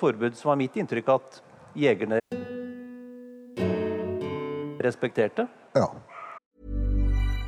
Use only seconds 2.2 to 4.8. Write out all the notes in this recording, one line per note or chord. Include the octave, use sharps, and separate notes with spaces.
B3
F#2 F#3 A3 B3 D#4 F#4
D3 C4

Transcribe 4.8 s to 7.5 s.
respekterte. Ja.